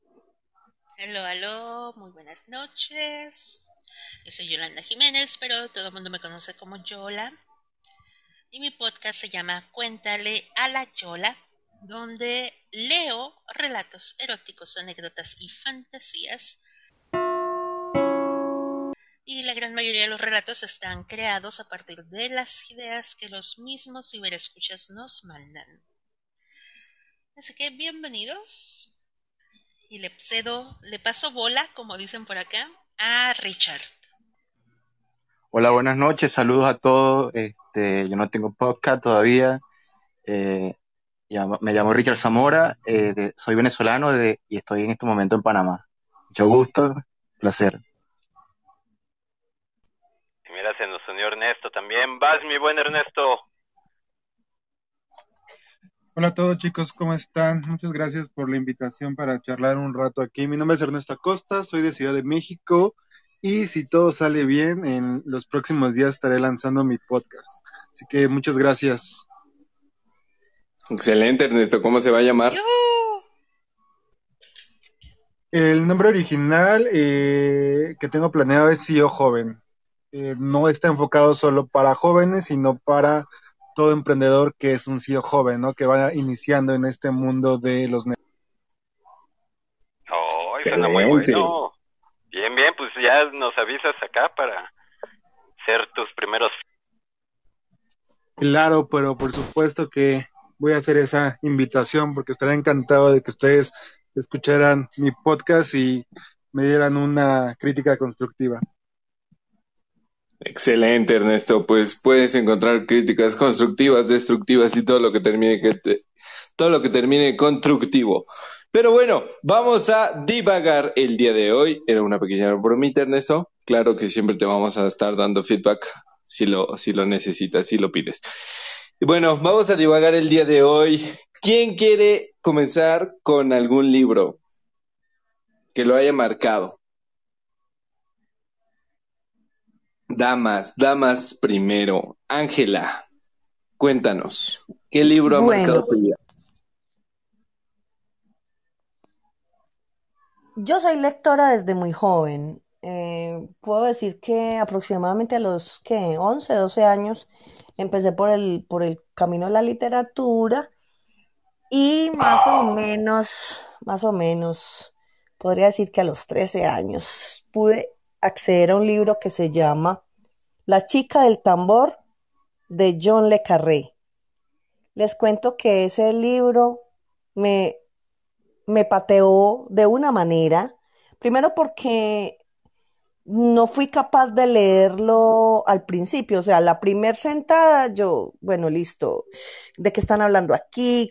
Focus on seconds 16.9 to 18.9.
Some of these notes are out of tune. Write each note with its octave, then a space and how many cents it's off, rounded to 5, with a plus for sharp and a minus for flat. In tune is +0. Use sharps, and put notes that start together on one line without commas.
F4 +40 E5 +0
C#4 +0 E4 +0 C#5 +0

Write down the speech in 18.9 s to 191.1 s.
y la gran mayoría de los relatos están creados a partir de las ideas que los mismos ciberescuchas nos mandan. Así que bienvenidos y le cedo, le paso bola, como dicen por acá, a Richard. Hola, buenas noches, saludos a todos. Este, yo no tengo podcast todavía. Eh, me llamo Richard Zamora, eh, de, soy venezolano de, y estoy en este momento en Panamá. Mucho gusto, placer. Mira, se nos unió Ernesto también. Vas, mi buen Ernesto. Hola a todos chicos, ¿cómo están? Muchas gracias por la invitación para charlar un rato aquí. Mi nombre es Ernesto Acosta, soy de Ciudad de México y si todo sale bien, en los próximos días estaré lanzando mi podcast. Así que muchas gracias. Excelente, Ernesto. ¿Cómo se va a llamar? El nombre original eh, que tengo planeado es CEO Joven. Eh, no está enfocado solo para jóvenes, sino para todo emprendedor que es un CEO joven, ¿no? Que va iniciando en este mundo de los negocios. Oh, suena muy bueno. Bien, bien, pues ya nos avisas acá para ser tus primeros. Claro, pero por supuesto que voy a hacer esa invitación porque estaré encantado de que ustedes escucharan mi podcast y me dieran una crítica constructiva. Excelente, Ernesto. Pues puedes encontrar críticas constructivas, destructivas y todo lo que termine que te todo lo que termine constructivo. Pero bueno, vamos a divagar el día de hoy. Era una pequeña bromita, Ernesto. Claro que siempre te vamos a estar dando feedback si lo, si lo necesitas, si lo pides. Bueno, vamos a divagar el día de hoy. ¿Quién quiere comenzar con algún libro que lo haya marcado? Damas, damas primero. Ángela, cuéntanos, ¿qué libro ha Bueno. marcado tu vida? Yo soy lectora desde muy joven. Eh, puedo decir que aproximadamente a los que 11, 12 años empecé por el, por el camino de la literatura y más o menos, más o menos, podría decir que a los 13 años pude acceder a un libro que se llama La chica del tambor de John Le Carré. Les cuento que ese libro me, me pateó de una manera, primero porque no fui capaz de leerlo al principio, o sea, la primer sentada yo, bueno, listo, ¿de qué están hablando aquí?